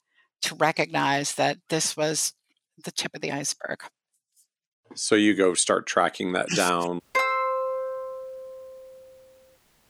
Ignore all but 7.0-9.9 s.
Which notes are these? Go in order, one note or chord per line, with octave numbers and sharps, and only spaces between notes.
C5 E6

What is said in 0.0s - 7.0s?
to recognize that this was the tip of the iceberg. So you go start tracking that down.